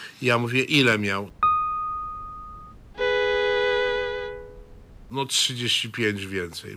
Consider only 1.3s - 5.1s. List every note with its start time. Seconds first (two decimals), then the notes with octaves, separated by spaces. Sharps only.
1.43 D#6
2.97 G#4 B4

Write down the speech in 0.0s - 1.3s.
ja mówię, ile miał?